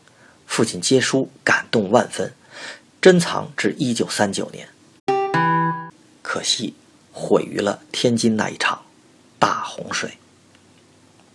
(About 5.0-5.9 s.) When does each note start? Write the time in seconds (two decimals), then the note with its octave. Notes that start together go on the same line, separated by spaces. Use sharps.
5.08 G4
5.34 E3